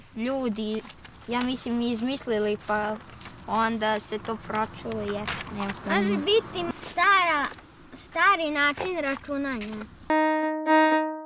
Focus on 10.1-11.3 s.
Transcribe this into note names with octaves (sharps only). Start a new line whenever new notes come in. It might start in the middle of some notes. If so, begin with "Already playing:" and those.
Already playing: D#4
D#4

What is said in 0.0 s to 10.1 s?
ljudi, ja mislim, izmislili, pa onda se to pročulo, je, nema Može pojma. biti stara, stari način računanja.